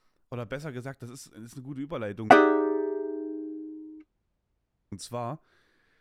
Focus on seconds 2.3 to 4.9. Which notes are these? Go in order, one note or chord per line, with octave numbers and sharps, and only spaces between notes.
D#4 G4 G#4 D5 E5 F#5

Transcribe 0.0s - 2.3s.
Oder besser gesagt, das ist, das ist eine gute Überleitung.